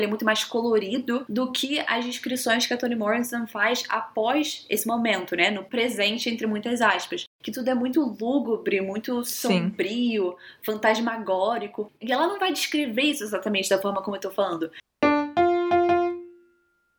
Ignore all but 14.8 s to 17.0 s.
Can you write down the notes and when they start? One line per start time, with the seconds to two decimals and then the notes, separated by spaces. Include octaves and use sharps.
15.03 D4
15.37 F4
15.71 F4
15.89 F4